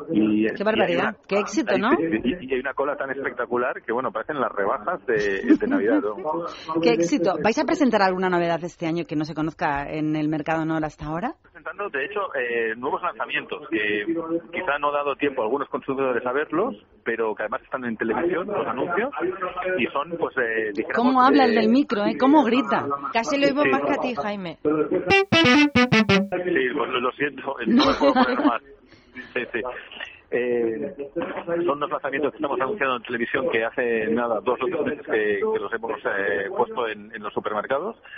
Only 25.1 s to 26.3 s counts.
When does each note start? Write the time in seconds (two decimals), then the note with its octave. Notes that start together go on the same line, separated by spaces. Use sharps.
25.11 G4
25.34 E4
25.45 B3
25.54 D4
25.76 B3
25.93 A3
26.09 G3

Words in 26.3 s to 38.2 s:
pues lo siento, no me puedo poner más. Sí, sí. Eh, son lanzamientos que estamos anunciando en televisión que hace nada, dos o tres meses que, los hemos eh, puesto en, en, los supermercados